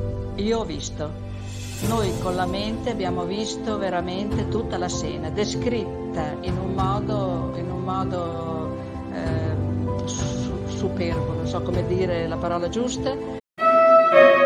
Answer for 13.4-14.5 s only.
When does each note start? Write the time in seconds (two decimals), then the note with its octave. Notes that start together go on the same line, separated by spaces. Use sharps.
13.60 E5
14.13 C#5 D#5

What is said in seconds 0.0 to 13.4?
io ho visto. Noi con la mente abbiamo visto veramente tutta la scena, descritta in un modo, in un modo eh, su- superbo, non so come dire la parola giusta,